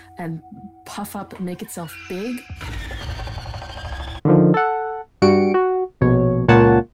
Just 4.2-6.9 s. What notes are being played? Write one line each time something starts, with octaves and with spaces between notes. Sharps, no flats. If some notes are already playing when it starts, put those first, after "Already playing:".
D3 D#3 F3
A4 F#5
G2 G3 F#4 C#7 D7
F#4
A#1 B2 C#5
C#2 A#2 A#3 C#5 F#5 A5